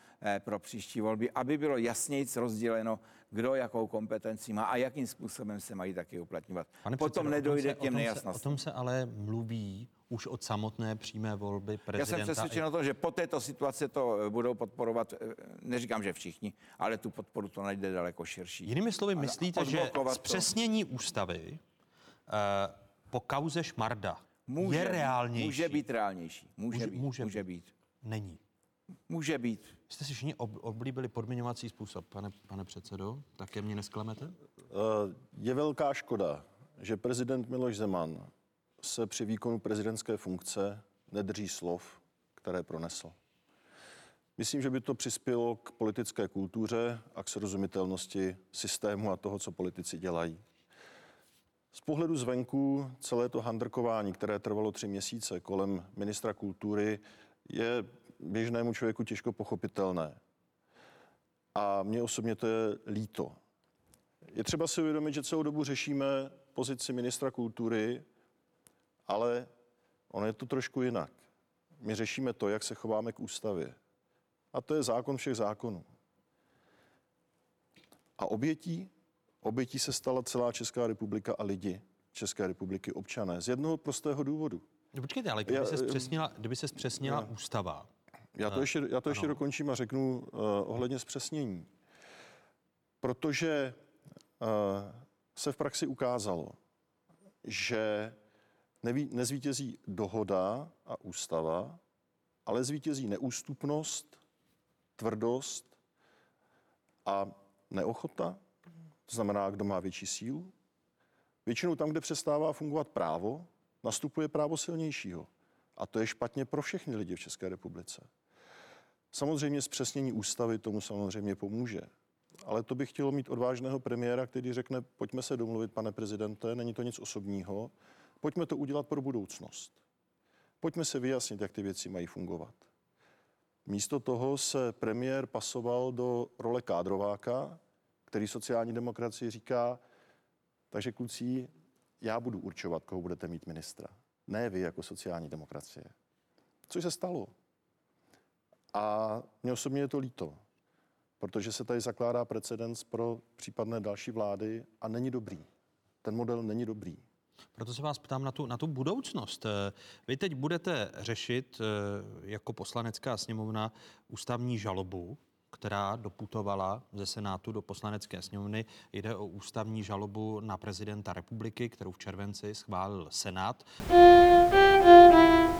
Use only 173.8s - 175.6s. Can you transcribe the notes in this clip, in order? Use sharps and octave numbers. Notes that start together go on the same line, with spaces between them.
F4
G4
F4
E4